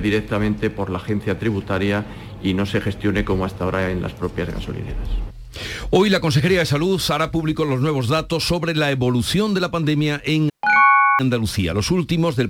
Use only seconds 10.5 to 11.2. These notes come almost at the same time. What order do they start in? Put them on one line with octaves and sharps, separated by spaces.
G#5 F#6 D7 C#7 C#6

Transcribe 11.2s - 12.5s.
Andalucía. Los últimos del